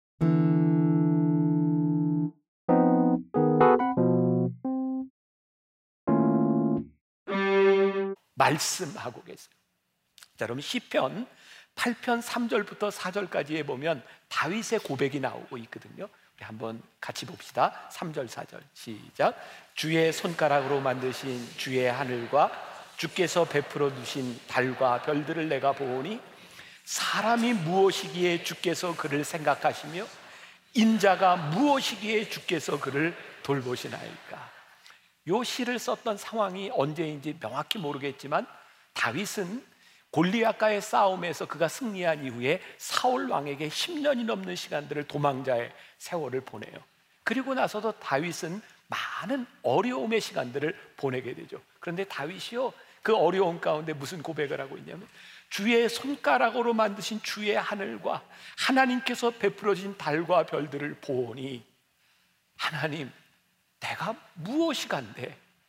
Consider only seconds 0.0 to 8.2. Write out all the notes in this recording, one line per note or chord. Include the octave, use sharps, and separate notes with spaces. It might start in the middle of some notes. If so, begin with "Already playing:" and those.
D3 E3 B3
F3 B3 C4 D#4
D#3 B3 G#4
B3 F#4 G#4 A4 B4
C4 F#5 B5
B2 F3
C4
D#3 A3 A#3 C#4 E4 F4
G3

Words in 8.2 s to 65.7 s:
말씀하고 계세요. 자, 그럼 시편 8편 3절부터 4절까지에 보면 다윗의 고백이 나오고 있거든요. 우리 한번 같이 봅시다. 3절, 4절. 시작. 주의 손가락으로 만드신 주의 하늘과 주께서 베풀어 두신 달과 별들을 내가 보니 사람이 무엇이기에 주께서 그를 생각하시며 인자가 무엇이기에 주께서 그를 돌보시나이까. 요 시를 썼던 상황이 언제인지 명확히 모르겠지만 다윗은 골리앗과의 싸움에서 그가 승리한 이후에 사울 왕에게 10년이 넘는 시간들을 도망자의 세월을 보내요. 그리고 나서도 다윗은 많은 어려움의 시간들을 보내게 되죠. 그런데 다윗이요, 그 어려움 가운데 무슨 고백을 하고 있냐면, 주의 손가락으로 만드신 주의 하늘과 하나님께서 베풀어진 달과 별들을 보니, 하나님, 내가 무엇이 간데